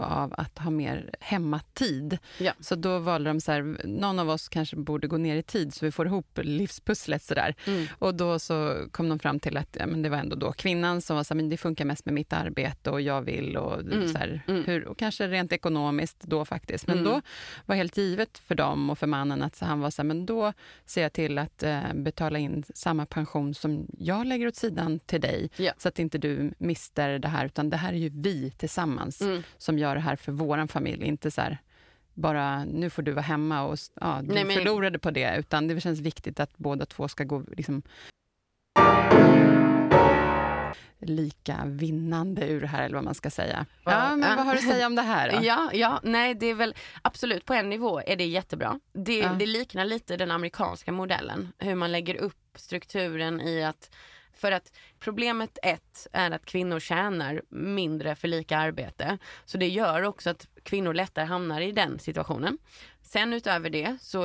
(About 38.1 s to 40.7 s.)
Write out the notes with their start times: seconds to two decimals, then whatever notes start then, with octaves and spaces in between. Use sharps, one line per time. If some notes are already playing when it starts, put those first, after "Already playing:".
38.76 A#1 E2 G3 D5 A#5
39.11 A2 C3 D#3 F3 G#3 A3
39.91 A1 D2 A4 A#4 C#5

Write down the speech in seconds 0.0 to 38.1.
av att ha mer hemmatid. Så då valde de så här, någon av oss kanske borde gå ner i tid, så vi får ihop livspusslet sådär. Mm. Och då så kom de fram till att men det var ändå då kvinnan som var så här, men det funkar mest med mitt arbete och jag vill och Mm. Här, Mm. hur, och kanske rent ekonomiskt då faktiskt. Men Mm. då var helt givet för dem och för mannen att så han var så här, men då ser jag till att eh, betala in samma pension som jag lägger åt sidan till dig. Ja. Så att inte du mister det här, utan det här är ju vi tillsammans Mm. som gör det här för våran familj. Inte så här, bara nu får du vara hemma och ja, du Nej, men- förlorade på det. Utan det känns viktigt att båda två ska gå liksom,